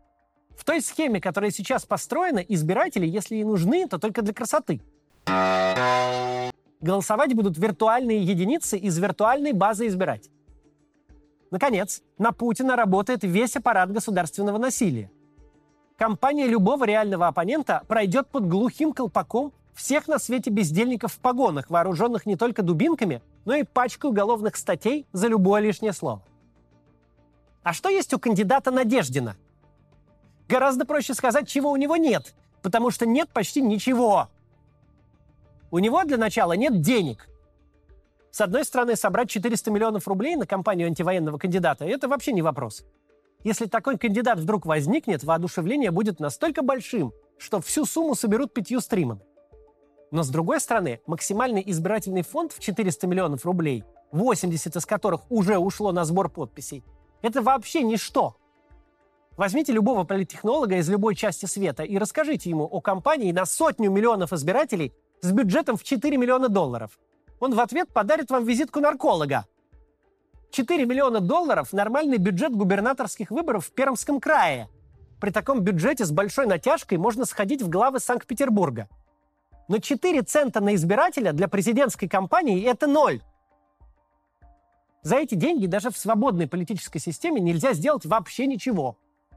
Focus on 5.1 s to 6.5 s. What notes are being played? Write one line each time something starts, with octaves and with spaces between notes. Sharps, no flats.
F#2
B2